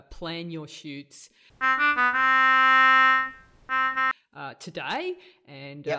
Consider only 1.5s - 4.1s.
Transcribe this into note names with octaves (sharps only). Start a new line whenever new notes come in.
C4
D4
B3
C4
C4
C4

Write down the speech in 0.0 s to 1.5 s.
plan your shoots